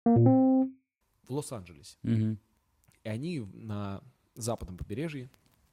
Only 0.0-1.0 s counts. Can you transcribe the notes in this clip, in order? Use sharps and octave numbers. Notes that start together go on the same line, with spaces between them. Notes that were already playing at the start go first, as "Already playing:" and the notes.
A#3
A#2
C4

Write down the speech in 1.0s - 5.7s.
в Лос-Анджелесе. Мгм. И они на западном побережье,